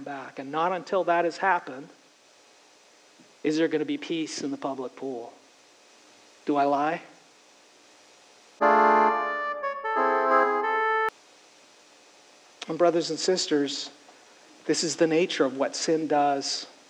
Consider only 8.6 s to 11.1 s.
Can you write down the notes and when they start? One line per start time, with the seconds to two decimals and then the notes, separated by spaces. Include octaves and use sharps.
8.61 A3 D4 F4 G#4 D5
9.63 C#5
9.84 A4
9.95 C4 E4 G#4
10.30 G#4
10.63 A4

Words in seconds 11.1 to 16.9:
And, brothers and sisters, this is the nature of what sin does